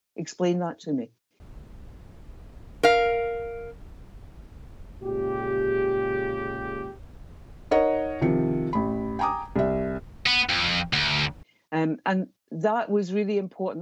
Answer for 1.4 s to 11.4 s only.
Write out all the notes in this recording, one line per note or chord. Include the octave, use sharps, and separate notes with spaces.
A#4 F5
A#2 C#3 G#3 G4
D#4 A#4 C#5 D#5 F#5 A#5
C3 D#3 F3 C#7
A1 B5
G5 G#5 A#5 D6 D#6
C2 E5
B3
F2
D2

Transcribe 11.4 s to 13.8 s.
Um, and that was really important.